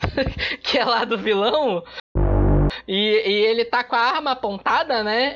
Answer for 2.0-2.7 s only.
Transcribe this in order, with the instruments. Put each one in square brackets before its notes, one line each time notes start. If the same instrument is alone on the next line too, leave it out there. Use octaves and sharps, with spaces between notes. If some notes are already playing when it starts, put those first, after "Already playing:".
[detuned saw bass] G1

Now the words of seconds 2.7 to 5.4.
E, e ele tá com a arma apontada, né?